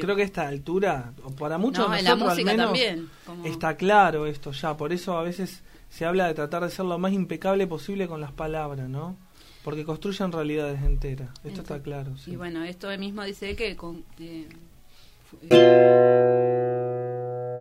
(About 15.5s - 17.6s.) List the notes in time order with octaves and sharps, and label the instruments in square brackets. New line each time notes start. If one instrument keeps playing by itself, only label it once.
[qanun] B2 F4 A5 C6